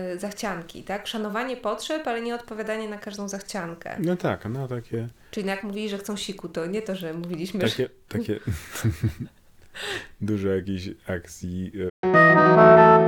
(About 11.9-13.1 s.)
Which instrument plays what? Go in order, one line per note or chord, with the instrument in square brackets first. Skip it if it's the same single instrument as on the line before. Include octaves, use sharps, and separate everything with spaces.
[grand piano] F#3
[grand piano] E3 [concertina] D#5
[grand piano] F#3
[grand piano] E3 [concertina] D#4
[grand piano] F#3
[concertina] A3
[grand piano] F#3
[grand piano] A3 [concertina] A4